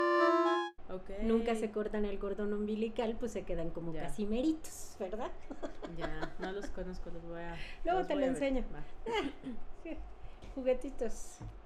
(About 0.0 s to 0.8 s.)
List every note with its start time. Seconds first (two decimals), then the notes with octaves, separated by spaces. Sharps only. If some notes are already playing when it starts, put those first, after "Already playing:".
Already playing: F4 D5
0.19 E4
0.45 G#5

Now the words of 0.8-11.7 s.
Nunca se cortan el cordón umbilical, pues se quedan como casimeritos, ¿verdad? Ya, no los conozco, los voy a. Luego te lo enseño. juguetitos.